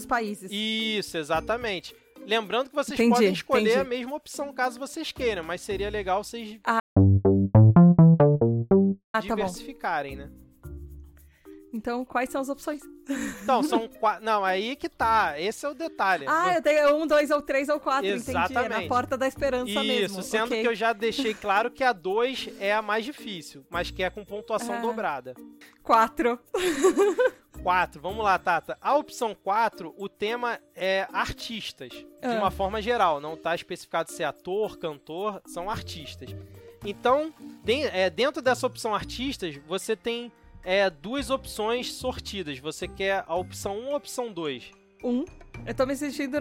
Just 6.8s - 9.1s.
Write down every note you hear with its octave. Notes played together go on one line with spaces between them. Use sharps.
G2
G2
A2
F3
E3
D3
A#2
G2